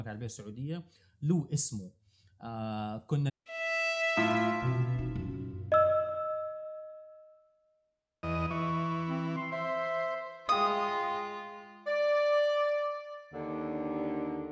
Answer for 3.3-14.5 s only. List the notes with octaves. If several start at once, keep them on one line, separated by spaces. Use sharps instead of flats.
E5
A2 F4
B2 C4
D4 D#4
F#2 A#2
D#5 E6
E2 D#5
E3 C#6
C4
C6
C5 E5
G#3 F4 F5 G5 D#6
D5
D#2 D3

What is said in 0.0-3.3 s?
العربية السعودية. له اسمه. آه كنا